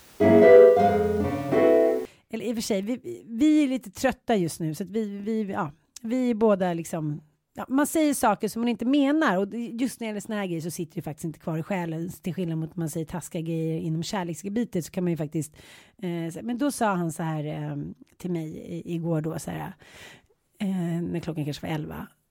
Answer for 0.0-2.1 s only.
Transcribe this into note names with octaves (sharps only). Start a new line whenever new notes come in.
F#3 A#3 C#4 E4 G#4
G4 G#4 B4 C5 E5
F2 G#3 B4 C5 F5
C#3 D4
C4 E4 F#4 A4 B4